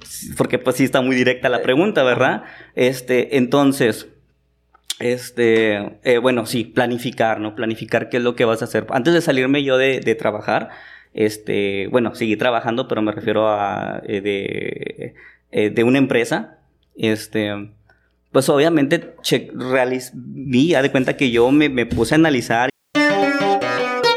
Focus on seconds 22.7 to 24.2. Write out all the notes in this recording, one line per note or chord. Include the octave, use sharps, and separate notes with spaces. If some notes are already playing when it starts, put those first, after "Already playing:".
D4
G3
C#4
G3
B2
B3
A#4